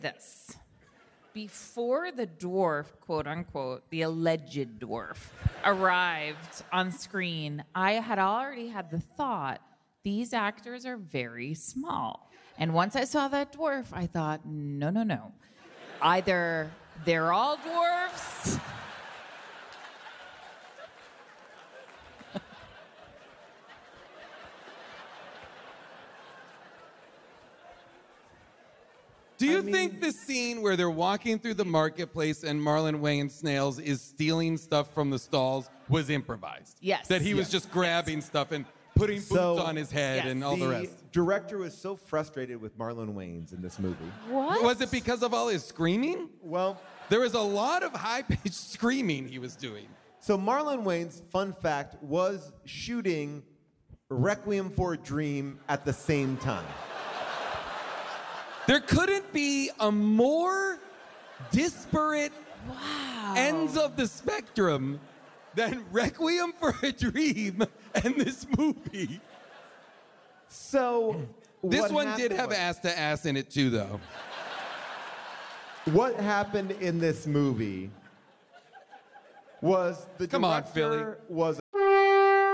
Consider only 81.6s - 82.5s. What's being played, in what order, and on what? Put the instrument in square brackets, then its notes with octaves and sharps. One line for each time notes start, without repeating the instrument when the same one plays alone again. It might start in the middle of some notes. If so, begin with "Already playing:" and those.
[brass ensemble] G4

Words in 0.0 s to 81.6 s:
this. Before the dwarf, quote unquote, the alleged dwarf, arrived on screen, I had already had the thought these actors are very small. And once I saw that dwarf, I thought, no, no, no. Either they're all dwarfs. Do you I mean- think the scene where they're walking through the marketplace and Marlon Wayans Snails is stealing stuff from the stalls was improvised? Yes. That he was just grabbing stuff and putting boots So- on his head Yes. and all the, rest. director was so frustrated with Marlon Wayans in this movie. What? Was it because of all his screaming? Well, There was a lot of high pitched screaming he was doing. so Marlon Wayans, fun fact, was shooting Requiem for a Dream at the same time. There couldn't be a more disparate ends of the spectrum than Requiem for a Dream and this movie. So This one did have was- ass to ass in it too, though. What happened in this movie was the Come on, director was